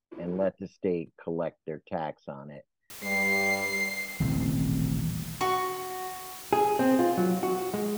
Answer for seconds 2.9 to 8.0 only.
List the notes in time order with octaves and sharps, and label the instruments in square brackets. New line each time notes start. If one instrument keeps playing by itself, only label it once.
[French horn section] G2 G3 [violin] C7
[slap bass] D#1 A1 C3 C4
[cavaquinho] F#4 C#6
[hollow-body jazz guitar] G#4
C4
F4
F#3
F#4
G#3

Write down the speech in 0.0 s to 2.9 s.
and let the state collect their tax on it